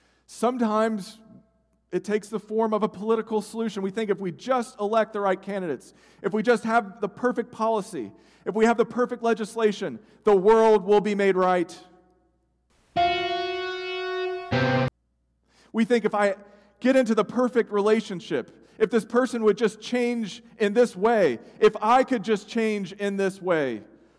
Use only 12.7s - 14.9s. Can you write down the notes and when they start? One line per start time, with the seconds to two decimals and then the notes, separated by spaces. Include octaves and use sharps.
12.97 F4 F#4
14.52 C3 B3 C4 G4